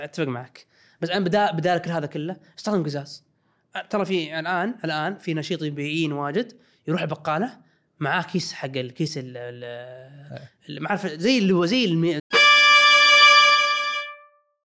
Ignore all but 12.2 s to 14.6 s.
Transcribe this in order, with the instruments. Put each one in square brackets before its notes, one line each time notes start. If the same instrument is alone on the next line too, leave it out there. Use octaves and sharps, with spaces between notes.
[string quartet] D5 D6 G#6